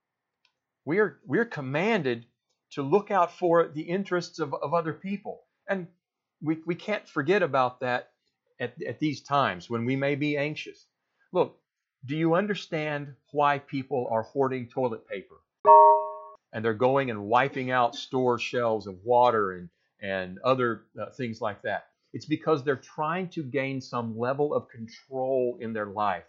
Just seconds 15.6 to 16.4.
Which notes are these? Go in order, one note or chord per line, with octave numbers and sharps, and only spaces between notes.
G#4 D#5 A#5 C#6